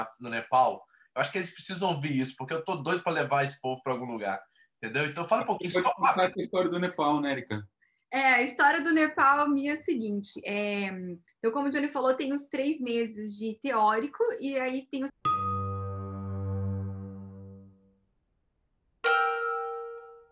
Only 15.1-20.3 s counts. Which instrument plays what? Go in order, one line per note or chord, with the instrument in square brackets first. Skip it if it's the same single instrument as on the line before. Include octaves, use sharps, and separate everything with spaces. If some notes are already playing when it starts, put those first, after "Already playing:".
[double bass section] G2 [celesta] D#6
[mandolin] A#4 G5 E6